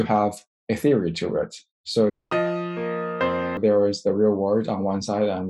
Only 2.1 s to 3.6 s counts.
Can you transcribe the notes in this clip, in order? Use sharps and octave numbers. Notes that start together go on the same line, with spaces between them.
F3 D#5 D#6
A#3
F2 C4 C5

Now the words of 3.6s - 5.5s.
there is the real world on one side, and